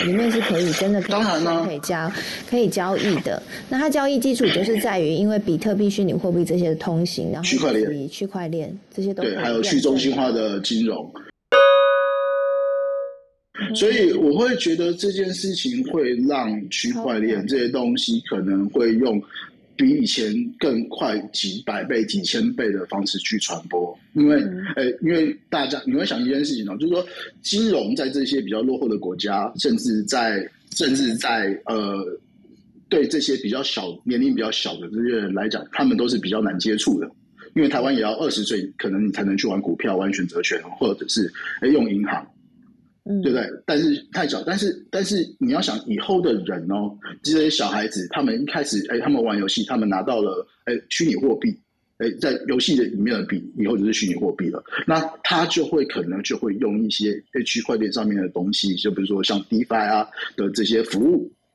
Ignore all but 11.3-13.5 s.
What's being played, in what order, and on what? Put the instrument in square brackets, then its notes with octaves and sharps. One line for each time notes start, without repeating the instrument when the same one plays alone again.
[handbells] B4 C#5 D#6